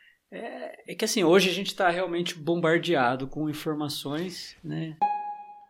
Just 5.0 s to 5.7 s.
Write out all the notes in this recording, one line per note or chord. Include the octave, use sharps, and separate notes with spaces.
G#5